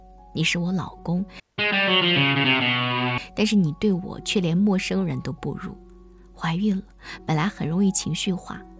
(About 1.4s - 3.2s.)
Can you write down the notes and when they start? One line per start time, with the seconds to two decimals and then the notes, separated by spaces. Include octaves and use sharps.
1.59 G#3
1.72 G3
1.88 F#3
2.02 F3
2.16 C#3
2.36 C#3
2.45 C3
2.61 B2